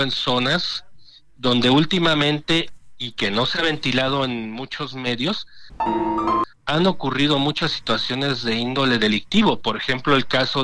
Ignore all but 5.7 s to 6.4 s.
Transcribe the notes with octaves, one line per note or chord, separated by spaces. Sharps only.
A5
A2 F3 A#5
D6
A2 C6